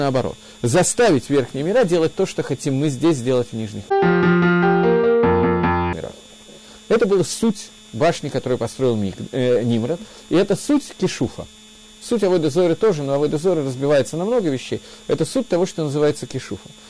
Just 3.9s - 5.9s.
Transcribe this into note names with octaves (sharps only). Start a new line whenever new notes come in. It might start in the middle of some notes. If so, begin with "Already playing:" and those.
Already playing: G4
F3
F3
F3
G4
A#3
A#3
F2
F2
F2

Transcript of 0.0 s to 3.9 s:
наоборот. Заставить верхние мира делать то, что хотим мы здесь сделать в нижних